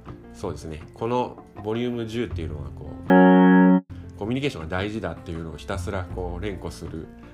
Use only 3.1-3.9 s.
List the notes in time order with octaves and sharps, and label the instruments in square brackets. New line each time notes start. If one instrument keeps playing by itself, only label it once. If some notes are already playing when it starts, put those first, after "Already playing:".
Already playing: [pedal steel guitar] F#3 C#4 A#4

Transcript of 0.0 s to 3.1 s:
そうですねこのボリューム10っていうのはこ